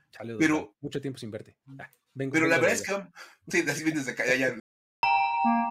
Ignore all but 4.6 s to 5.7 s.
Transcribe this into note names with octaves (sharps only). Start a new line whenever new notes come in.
G5 A#5
A#3